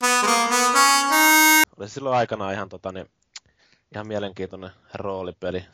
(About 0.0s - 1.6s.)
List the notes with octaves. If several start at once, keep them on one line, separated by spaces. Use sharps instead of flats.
B3
G#3
A#3
B3
C#4
D#4